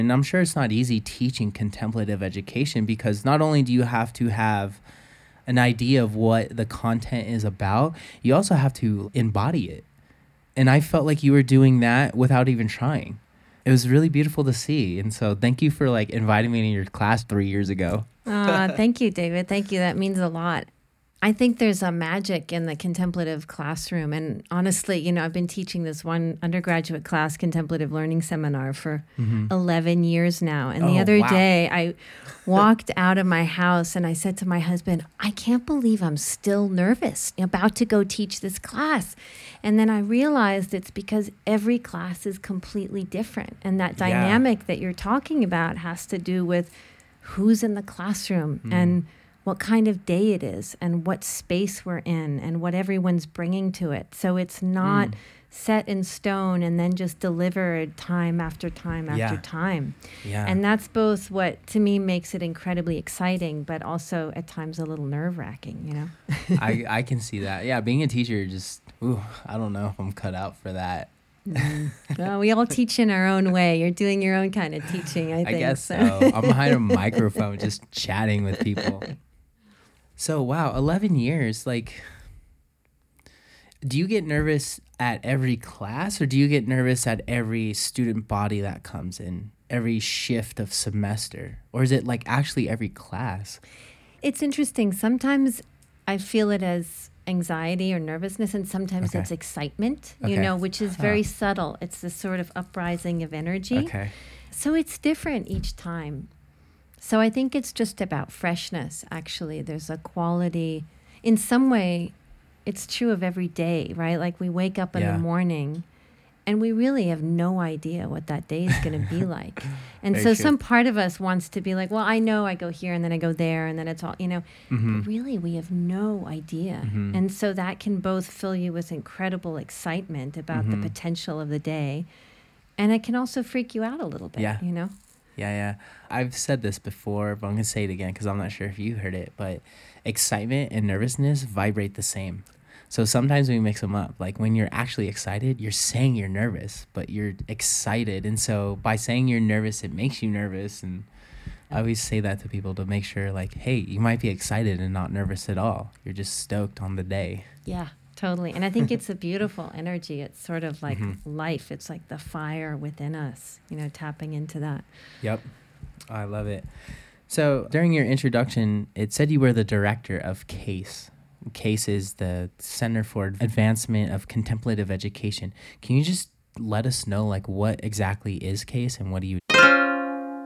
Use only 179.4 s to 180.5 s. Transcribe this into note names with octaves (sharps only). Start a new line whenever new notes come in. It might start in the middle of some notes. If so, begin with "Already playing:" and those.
C#4 F4 C5 D#5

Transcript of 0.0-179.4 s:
And I'm sure it's not easy teaching contemplative education because not only do you have to have an idea of what the content is about, you also have to embody it. And I felt like you were doing that without even trying it was really beautiful to see. And so thank you for like inviting me to your class three years ago. uh, thank you, David. Thank you. That means a lot. I think there's a magic in the contemplative classroom. And honestly, you know, I've been teaching this one undergraduate class contemplative learning seminar for mm-hmm. 11 years now. And oh, the other wow. day, I walked out of my house and I said to my husband, I can't believe I'm still nervous about to go teach this class. And then I realized it's because every class is completely different. And that dynamic yeah. that you're talking about has to do with who's in the classroom mm. and what kind of day it is and what space we're in and what everyone's bringing to it. So it's not mm. set in stone and then just delivered time after time after yeah. time. Yeah. And that's both what to me makes it incredibly exciting, but also at times a little nerve wracking, you know? I, I can see that. Yeah, being a teacher just, ooh, I don't know if I'm cut out for that. Mm. Well, we all teach in our own way. You're doing your own kind of teaching, I think. I guess so. so. I'm behind a microphone just chatting with people. So wow, eleven years. Like, do you get nervous at every class, or do you get nervous at every student body that comes in, every shift of semester, or is it like actually every class? It's interesting. Sometimes I feel it as anxiety or nervousness, and sometimes okay. it's excitement. Okay. You know, which is very huh. subtle. It's this sort of uprising of energy. Okay. So it's different each time. So I think it's just about freshness, actually. There's a quality, in some way, it's true of every day, right? Like we wake up in yeah. the morning and we really have no idea what that day is going to be like. And so true. some part of us wants to be like, well, I know I go here and then I go there and then it's all, you know, mm-hmm. but really we have no idea. Mm-hmm. And so that can both fill you with incredible excitement about mm-hmm. the potential of the day and it can also freak you out a little bit, yeah. you know? Yeah, yeah. I've said this before, but I'm going to say it again because I'm not sure if you heard it. But excitement and nervousness vibrate the same. So sometimes we mix them up. Like when you're actually excited, you're saying you're nervous, but you're excited. And so by saying you're nervous, it makes you nervous. And I always say that to people to make sure, like, hey, you might be excited and not nervous at all. You're just stoked on the day. Yeah. Totally. And I think it's a beautiful energy. It's sort of like mm-hmm. life. It's like the fire within us, you know, tapping into that. Yep. I love it. So during your introduction, it said you were the director of CACE. CACE is the Center for Advancement of Contemplative Education. Can you just let us know, like, what exactly is CACE and what do you